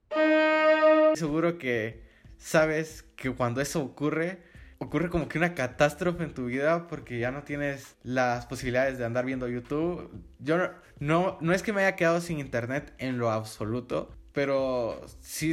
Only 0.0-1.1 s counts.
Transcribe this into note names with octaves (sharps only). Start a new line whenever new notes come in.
D#4